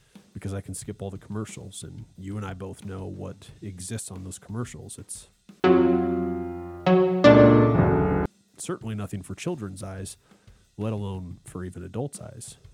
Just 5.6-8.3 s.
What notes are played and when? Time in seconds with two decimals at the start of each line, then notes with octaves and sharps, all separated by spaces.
5.64 F2 F#3 F4
6.86 F#3
7.24 C#2 A#2 A3 D4
7.75 F#1 D2